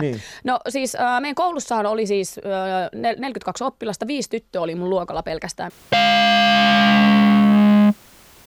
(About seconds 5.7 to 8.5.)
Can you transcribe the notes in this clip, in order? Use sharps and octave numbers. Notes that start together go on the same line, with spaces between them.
G#3 F5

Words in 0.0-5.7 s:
Niin. No siis äh, meidän koulussahan oli siis äh, 42 oppilasta, viisi tyttöä oli mun luokalla pelkästään.